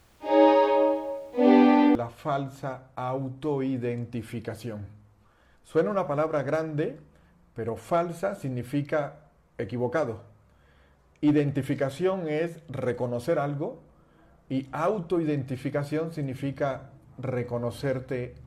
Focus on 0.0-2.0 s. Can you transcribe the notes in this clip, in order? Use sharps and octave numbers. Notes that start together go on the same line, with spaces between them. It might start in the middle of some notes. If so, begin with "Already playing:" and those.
D#4 G#4 C#5
B3 D4 G4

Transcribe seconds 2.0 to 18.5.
la falsa autoidentificación. Suena una palabra grande, pero falsa significa equivocado. Identificación es reconocer algo y autoidentificación significa reconocerte